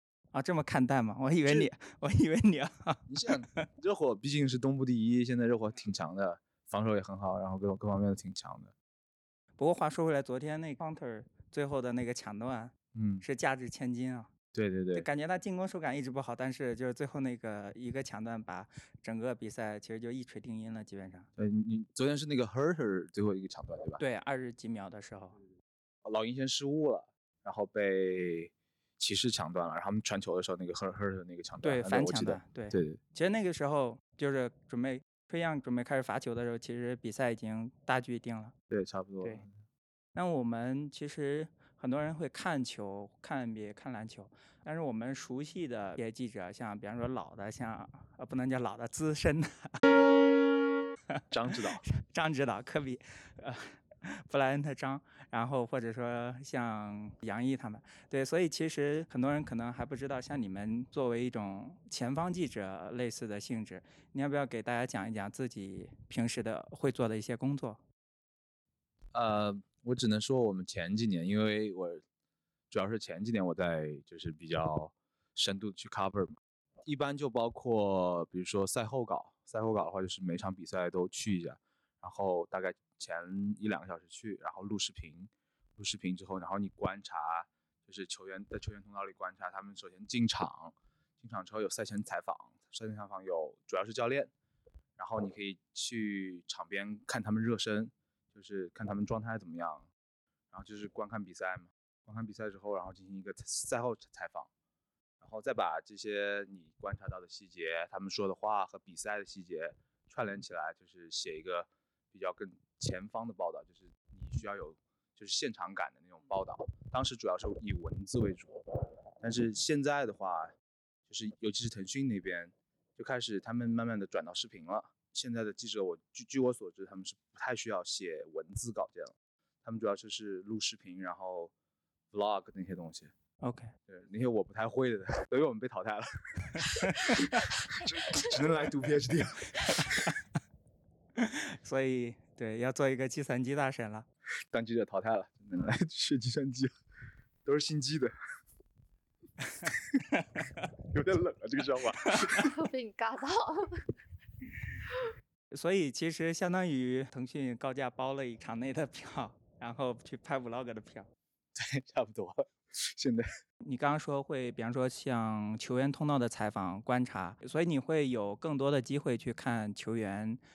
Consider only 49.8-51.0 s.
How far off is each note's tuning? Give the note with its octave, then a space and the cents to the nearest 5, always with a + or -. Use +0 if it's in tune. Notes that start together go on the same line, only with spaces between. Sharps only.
C#4 +0 A#4 +0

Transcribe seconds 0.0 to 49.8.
啊，这么看淡吗？我以为你，我以为你啊。你想，热火毕竟是东部第一，现在热火挺强的，防守也很好，然后各各方面都挺强的。不过话说回来，昨天那 counter 最后的那个抢断，嗯，是价值千金啊。对对对，感觉他进攻手感一直不好，但是就是最后那个一个抢断，把整个比赛其实就一锤定音了，基本上。对你昨天是那个 Herter 最后一个抢断对吧？对，二十几秒的时候，老鹰先失误了，然后被 骑士抢断了，然后他们传球的时候，那个 Herter 那个抢断，对反抢断，对对对。其实那个时候就是准备崔样准备开始罚球的时候，其实比赛已经大局已定了。对，差不多。对，那我们其实。很多人会看球、看 NBA、看篮球，但是我们熟悉的一些记者，像比方说老的，像呃不能叫老的，资深的